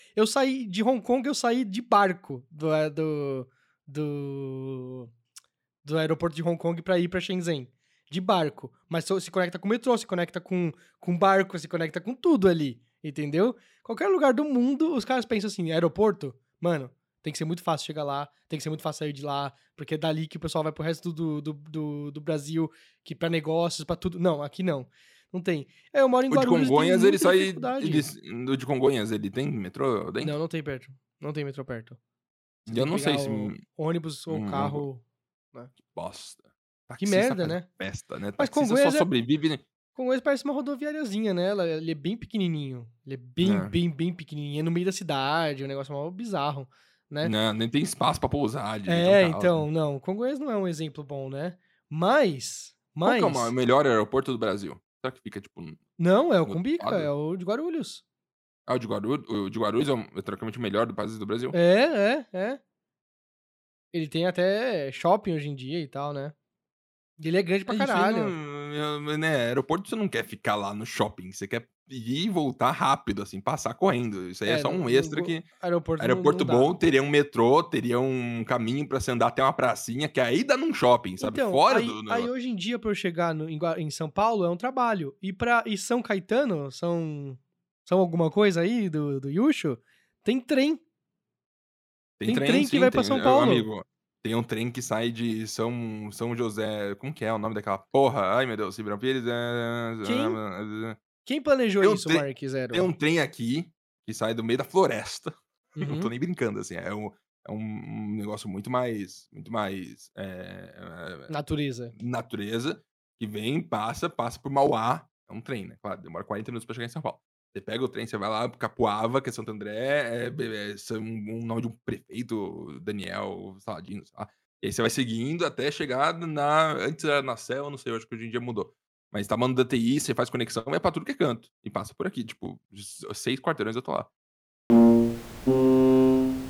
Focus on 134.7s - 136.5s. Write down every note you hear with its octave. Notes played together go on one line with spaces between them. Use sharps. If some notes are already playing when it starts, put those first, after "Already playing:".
Already playing: A#2
C3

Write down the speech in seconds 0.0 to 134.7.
Eu saí de Hong Kong, eu saí de barco do, a- do, do, do aeroporto de Hong Kong pra ir pra Shenzhen. De barco. Mas se conecta com o metrô, se conecta com, com barco, se conecta com tudo ali. Entendeu? Qualquer lugar do mundo, os caras pensam assim, aeroporto, mano, tem que ser muito fácil chegar lá, tem que ser muito fácil sair de lá, porque é dali que o pessoal vai pro resto do, do, do, do Brasil, que pra negócios, pra tudo. Não, aqui não. Não tem. É, eu moro em O de Guarulhos. Congonhas, ele sai... Ele, o de Congonhas, ele tem metrô dentro? Não, não tem perto. Não tem metrô perto. Você eu não sei se... ônibus ou Hum, carro. Bosta. Que Taxista merda, faz né? Festa, né? Mas Taxista Congonhas só é- sobrevive... né? Congonhas parece uma rodoviáriazinha, né? Ela, ele é bem pequenininho. Ele é bem, É. bem, bem pequenininho. É no meio da cidade, um negócio mal bizarro, né? Não, nem tem espaço pra pousar. direito, É, carro. então, não. Congonhas não é um exemplo bom, né? Mas, Qual mas... que é o melhor aeroporto do Brasil? Será que fica, tipo... Não, é o Cumbica, é o de Guarulhos. Ah, o de Guarulhos, o de Guarulhos é, o, é teoricamente o melhor do país do Brasil? É, é, é. Ele tem até shopping hoje em dia e tal, né? E ele é grande pra caralho. não- né, aeroporto você não quer ficar lá no shopping, você quer ir e voltar rápido, assim, passar correndo. Isso aí é, É, só um no- extra no- que. Aeroporto, Aeroporto não bom, teria um metrô, teria um caminho pra você andar até uma pracinha, que aí dá num shopping, sabe? Então, Fora aí, do. do- aí hoje em dia, pra eu chegar no- em, em São Paulo, é um trabalho. E, pra, e São Caetano, são, são alguma coisa aí do, do Yusho, tem trem. Tem trem que vai pra São é, Paulo. Amigo, tem um trem que sai de São, São José. Como que é o nome daquela porra? Ai, meu Deus, Ribeirão Pires. é- Quem? Quem planejou Tem isso, tre- Mark Zero? Tem um trem aqui que sai do meio da floresta. Não Uhum. tô nem brincando, assim. É um, é um negócio muito mais. Muito mais. é, é, Natureza. natureza. Que vem, passa, passa por Mauá. É um trem, né? Claro, demora 40 minutos pra chegar em São Paulo. Você pega o trem, você vai lá pro Capuava, que é Santo André, é, é, é um, um nome de um prefeito, Daniel Saladino, sei lá. E aí você vai seguindo até chegar na. Antes era na Cel, não sei, eu acho que hoje em dia mudou. Mas tá mandando da TI, você faz conexão, é pra tudo que é canto. E passa por aqui. Tipo, seis quarteirões eu tô lá.